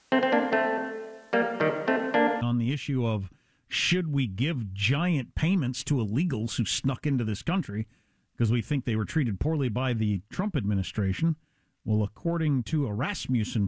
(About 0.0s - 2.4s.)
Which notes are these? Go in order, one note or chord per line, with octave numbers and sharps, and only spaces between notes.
A3 C4
C4
A#3 D4
A3 C4
G3 A#3
D#3 G3
A3 C4
A#3 D4